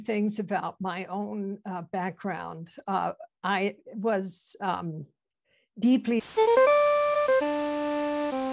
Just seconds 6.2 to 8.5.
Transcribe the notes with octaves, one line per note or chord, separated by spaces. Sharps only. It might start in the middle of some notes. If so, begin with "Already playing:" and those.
A4
A#4
C5
D5
D5
C5
D4
C4